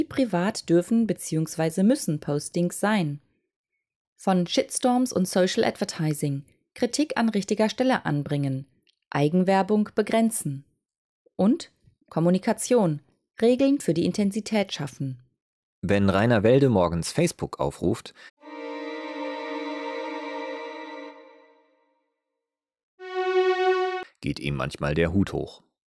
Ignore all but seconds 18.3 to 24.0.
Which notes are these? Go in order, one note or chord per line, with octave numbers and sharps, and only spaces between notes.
D4 D#4 A#4 C5 B6
F#4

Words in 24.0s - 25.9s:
geht ihm manchmal der Hut hoch.